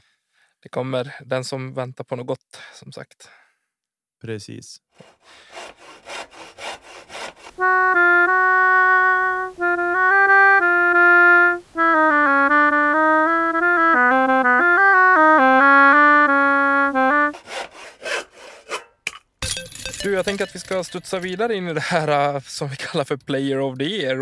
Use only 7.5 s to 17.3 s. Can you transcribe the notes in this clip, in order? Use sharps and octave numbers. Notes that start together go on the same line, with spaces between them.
F#4
F4
F#4
F4
F4
F#4
G4
G4
F4
F4
E4
D#4
D4
C#4
D4
D4
D#4
E4
E4
F4
E4
B3
C4
C4
B3
F4
G4
F#4
D#4
C4
C#4
D4
C#4
C4
D4